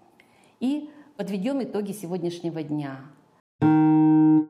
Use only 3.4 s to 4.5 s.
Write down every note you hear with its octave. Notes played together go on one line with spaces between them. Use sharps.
D#3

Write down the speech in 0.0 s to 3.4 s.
И подведем итоги сегодняшнего дня.